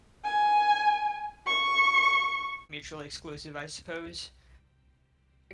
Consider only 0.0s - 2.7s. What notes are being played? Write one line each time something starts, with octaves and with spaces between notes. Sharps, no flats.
G#5
C#6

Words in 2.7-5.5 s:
mutually exclusive, I suppose. I